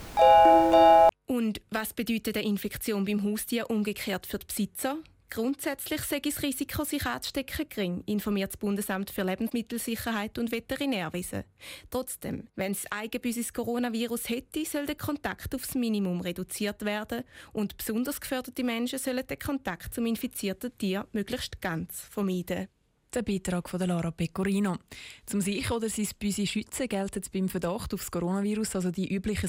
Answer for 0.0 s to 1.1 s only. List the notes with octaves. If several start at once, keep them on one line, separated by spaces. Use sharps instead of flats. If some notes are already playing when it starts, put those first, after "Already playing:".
C5 E5 G#5
E4
C5 E5 G#5